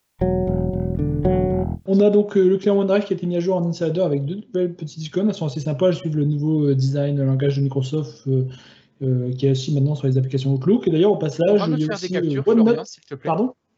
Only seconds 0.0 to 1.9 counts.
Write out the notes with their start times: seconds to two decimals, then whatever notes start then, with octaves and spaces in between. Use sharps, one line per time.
0.21 E1 F#3
0.47 E1
0.73 E1
0.99 D3
1.24 E1 F#3
1.50 E1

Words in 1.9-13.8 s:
On a donc euh, le client OneDrive qui a été mis à jour en Insider avec deux nouvelles petites icônes, elles sont assez sympas, elles suivent le nouveau euh, design, le langage de Microsoft euh, qui est aussi maintenant sur les applications Outlook. Et d'ailleurs, au passage, il y a aussi captures, OneNote. te plaît. Pardon?